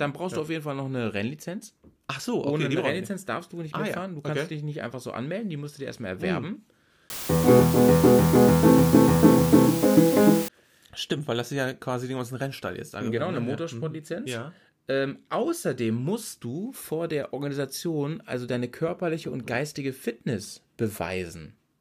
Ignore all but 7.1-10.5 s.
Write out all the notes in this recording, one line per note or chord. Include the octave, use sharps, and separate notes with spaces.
E2
B2 G#3 B3
E2
B2 G#3 B3
E2
B2 G#3 B3
E2
B2 G#3 B3
E2
C3 E3 A3
E2
C3 E3 A3
E2
C3 E3 A3
E2
C3 E3 A3
E3
G#3 C4
E3
G#3 C4
E3